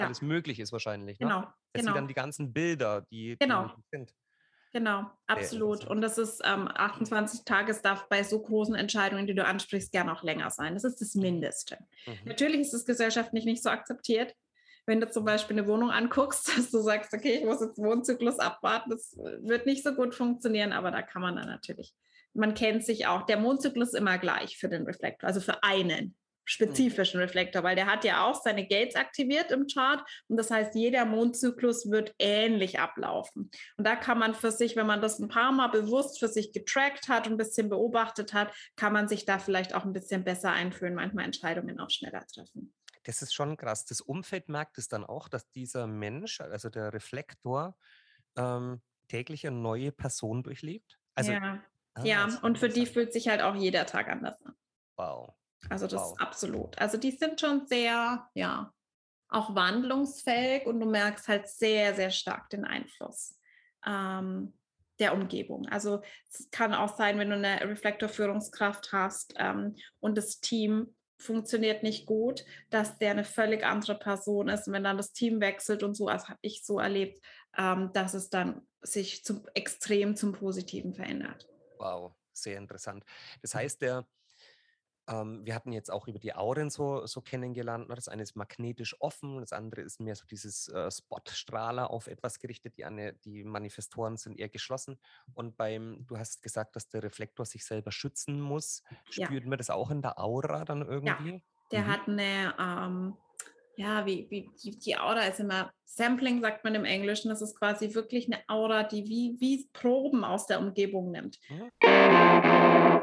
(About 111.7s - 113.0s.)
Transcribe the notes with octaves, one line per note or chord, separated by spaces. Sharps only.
G3 A#4
E2 F3
E2 F3